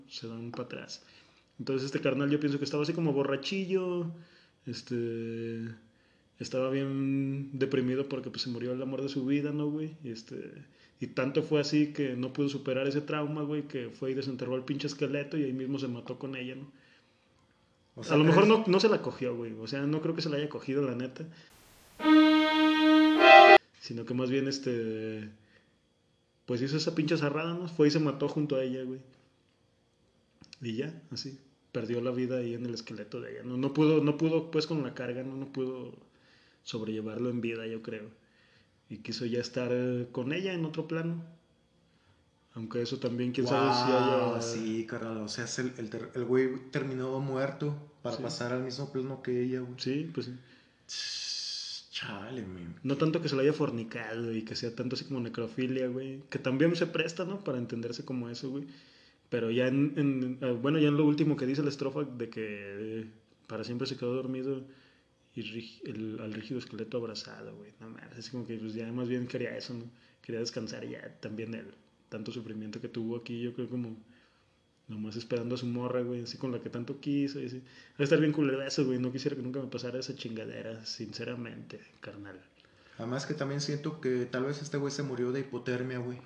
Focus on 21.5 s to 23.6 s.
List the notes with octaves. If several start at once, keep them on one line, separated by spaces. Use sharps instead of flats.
D#4
F4 G4 D#5 E5